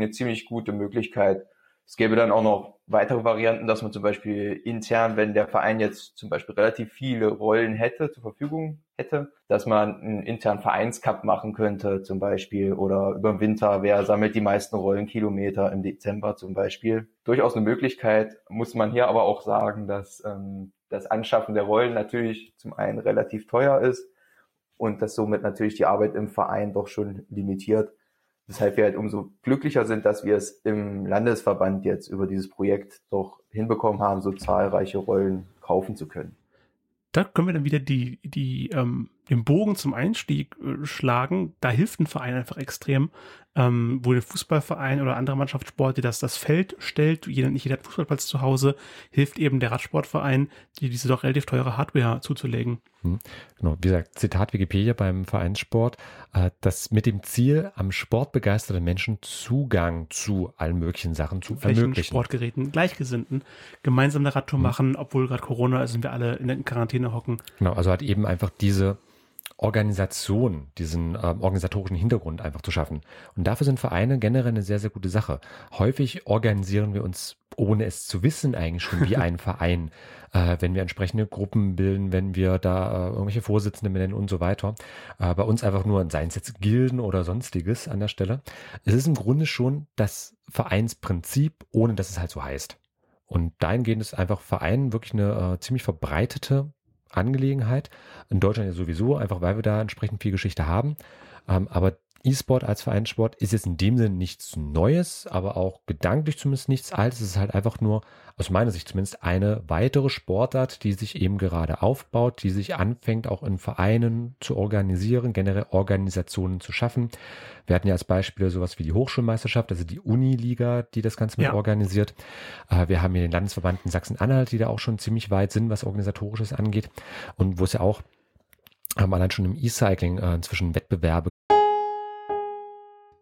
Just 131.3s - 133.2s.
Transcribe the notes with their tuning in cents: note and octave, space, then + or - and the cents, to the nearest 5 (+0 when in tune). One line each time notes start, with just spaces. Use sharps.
G#4 +5
G#4 -15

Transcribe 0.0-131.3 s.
eine ziemlich gute Möglichkeit. Es gäbe dann auch noch weitere Varianten, dass man zum Beispiel intern, wenn der Verein jetzt zum Beispiel relativ viele Rollen hätte, zur Verfügung hätte, dass man einen internen Vereinscup machen könnte zum Beispiel oder über den Winter, wer sammelt die meisten Rollenkilometer im Dezember zum Beispiel. Durchaus eine Möglichkeit, muss man hier aber auch sagen, dass ähm, das Anschaffen der Rollen natürlich zum einen relativ teuer ist und das somit natürlich die Arbeit im Verein doch schon limitiert. Weshalb wir halt umso glücklicher sind, dass wir es im Landesverband jetzt über dieses Projekt doch hinbekommen haben, so zahlreiche Rollen kaufen zu können. Da können wir dann wieder die, die, ähm, den Bogen zum Einstieg äh, schlagen. Da hilft ein Verein einfach extrem, ähm, wo der Fußballverein oder andere Mannschaftssport, die das, das Feld stellt, jeder, nicht jeder hat Fußballplatz zu Hause, hilft eben der Radsportverein, die diese doch relativ teure Hardware zuzulegen. Hm. Genau, wie gesagt, Zitat Wikipedia beim Vereinssport, äh, das mit dem Ziel, am Sport begeisterte Menschen Zugang zu allen möglichen Sachen zu Flächen, ermöglichen. Sportgeräten, Gleichgesinnten, gemeinsam eine Radtour hm. machen, obwohl gerade Corona ist und wir alle in der Quarantäne hocken. Genau, also hat eben einfach diese Organisation, diesen ähm, organisatorischen Hintergrund einfach zu schaffen. Und dafür sind Vereine generell eine sehr, sehr gute Sache. Häufig organisieren wir uns, ohne es zu wissen, eigentlich schon wie ein Verein, äh, wenn wir entsprechende Gruppen bilden, wenn wir da äh, irgendwelche Vorsitzende benennen und so weiter. Äh, bei uns einfach nur, seien es jetzt Gilden oder sonstiges an der Stelle. Es ist im Grunde schon das Vereinsprinzip, ohne dass es halt so heißt. Und dahingehend ist einfach Verein wirklich eine äh, ziemlich verbreitete Angelegenheit. In Deutschland ja sowieso, einfach weil wir da entsprechend viel Geschichte haben. Ähm, aber E-Sport als Vereinssport ist jetzt in dem Sinne nichts Neues, aber auch gedanklich zumindest nichts Altes. Es ist halt einfach nur, aus meiner Sicht zumindest, eine weitere Sportart, die sich eben gerade aufbaut, die sich anfängt, auch in Vereinen zu organisieren, generell Organisationen zu schaffen. Wir hatten ja als Beispiel sowas wie die Hochschulmeisterschaft, also die Uniliga, die das Ganze mit ja. organisiert. Äh, wir haben hier den Landesverband in Sachsen-Anhalt, die da auch schon ziemlich weit sind, was organisatorisches angeht und wo es ja auch haben allein schon im E-Cycling äh, inzwischen Wettbewerbe